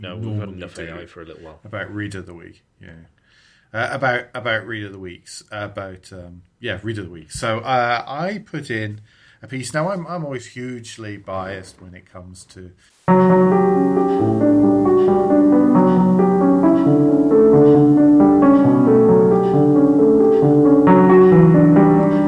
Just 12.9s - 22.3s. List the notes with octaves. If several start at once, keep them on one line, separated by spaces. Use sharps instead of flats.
F#3
F#3
G4
C#4
G4
A2
D4
G3
F#4
G3
D4
B3
F#3
F#3
G4
C#4
E4
D3
C#4
A3
D3
D3
D4
G3
C#4
B2
A3
F#3
G4
D3
C#4
A3
G4
D3
C#4
F#3
F#4
E3
D4
G3
D4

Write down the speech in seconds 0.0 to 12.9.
No, we've had enough. AI for a little while. about read of the week. Yeah, uh, about about read of the weeks. About um, yeah, read of the week. So uh, I put in a piece. Now I'm I'm always hugely biased when it comes to